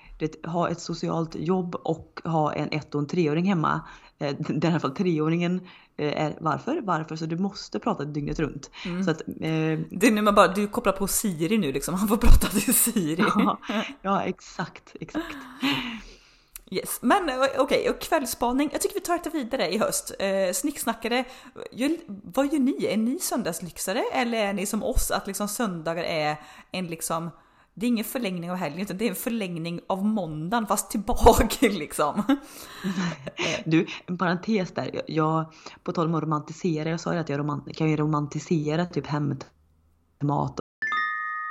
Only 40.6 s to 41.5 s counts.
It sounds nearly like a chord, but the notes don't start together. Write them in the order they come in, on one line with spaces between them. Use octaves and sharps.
A6 C7 D#6 A#6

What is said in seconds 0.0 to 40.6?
du vet, ha ett socialt jobb och ha en ett och en treåring hemma. Eh, i alla fall treåringen eh, är varför? Varför? Så du måste prata dygnet runt. Mm. Så att, eh, Det är nu man bara, du kopplar på Siri nu liksom, han får prata till Siri. ja, ja exakt, exakt. Yes. Men eh, okej, och kvällsspaning. Jag tycker vi tar det vidare i höst. Eh, snicksnackare, gör- vad gör ni? Är ni söndagslyxare eller är ni som oss att liksom söndagar är en liksom det är ingen förlängning av helgen utan det är en förlängning av måndagen fast tillbaka liksom. Du, en parentes där. Jag, på tal om att romantisera, jag sa ju att jag kan ju romantisera typ hämtmat